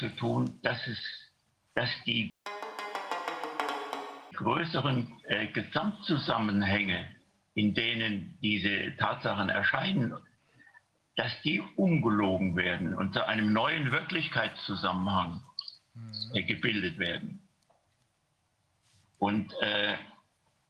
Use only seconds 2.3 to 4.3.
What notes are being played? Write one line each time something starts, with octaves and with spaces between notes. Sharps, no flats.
G#3
A3
G#3
G3
F3
E3
D#3
D3
C#3
C#3